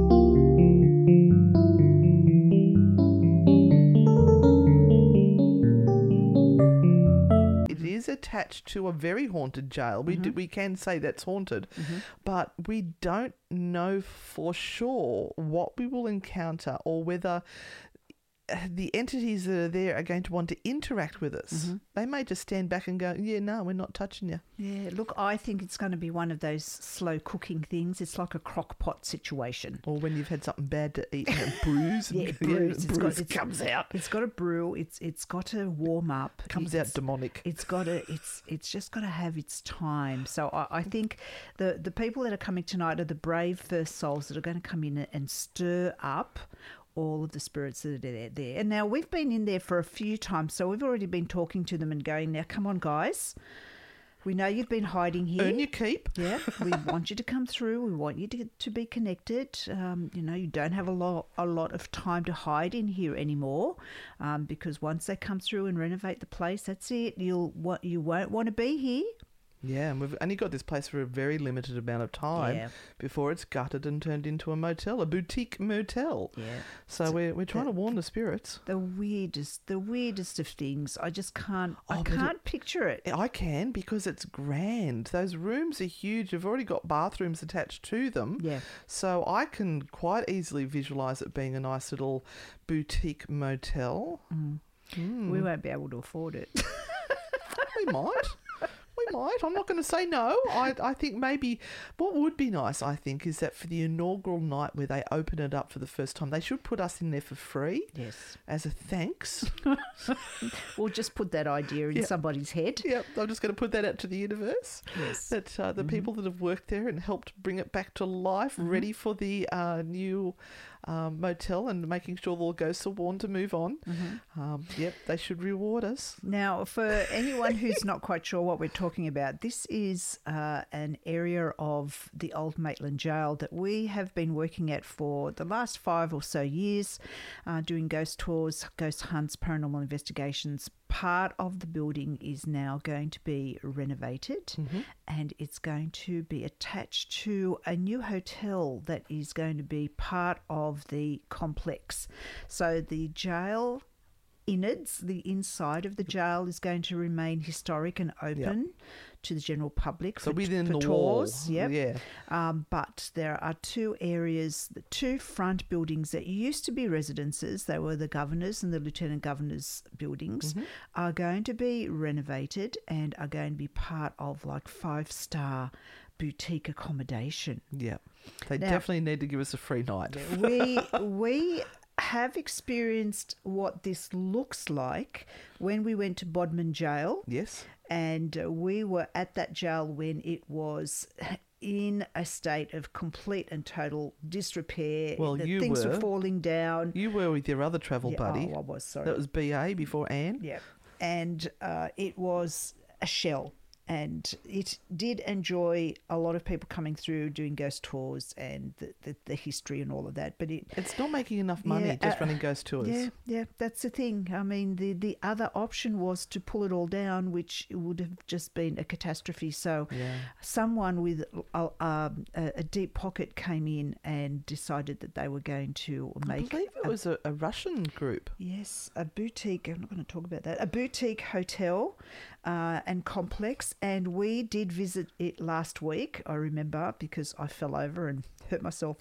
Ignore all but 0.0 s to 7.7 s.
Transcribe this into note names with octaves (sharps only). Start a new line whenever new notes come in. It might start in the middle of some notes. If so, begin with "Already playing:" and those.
Already playing: C#2 C#3 F3 E4 G4
A#3 F4
C#3
F3
D3
F3
G2
G2 E4
D3
F3
E3
G3
G2
C#4 E4
E3
G3 C#4
D3 D4
A3
A4
E2 A#4
A4
C#4 A#4
D3
A3
G3
C#4
A#2
A#2 G4
G3
C#4
C#3 D5
F3
F2
A3 E5